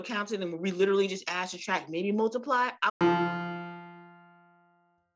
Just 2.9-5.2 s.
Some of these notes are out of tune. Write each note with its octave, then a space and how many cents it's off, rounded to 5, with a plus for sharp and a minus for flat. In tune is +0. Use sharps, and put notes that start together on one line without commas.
F3 -10